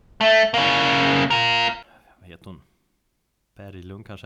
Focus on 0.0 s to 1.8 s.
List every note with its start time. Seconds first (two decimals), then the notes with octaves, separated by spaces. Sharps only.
0.21 A3
0.54 C#3 A#3
1.30 F4 A#4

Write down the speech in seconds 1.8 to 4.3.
Vad heter hon? Berglund kanske?